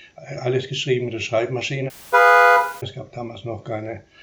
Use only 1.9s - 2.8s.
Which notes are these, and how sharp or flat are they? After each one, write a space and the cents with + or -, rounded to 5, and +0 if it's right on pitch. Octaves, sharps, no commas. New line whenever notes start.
G#4 -20 B4 +0 F5 +0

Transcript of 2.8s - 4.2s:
Es gab damals noch keine,